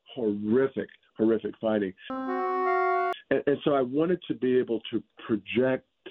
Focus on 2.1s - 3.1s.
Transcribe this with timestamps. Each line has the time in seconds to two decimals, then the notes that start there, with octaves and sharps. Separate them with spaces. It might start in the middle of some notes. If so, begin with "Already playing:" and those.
Already playing: C4
2.28 F#4
2.66 F5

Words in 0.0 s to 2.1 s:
horrific horrific fighting.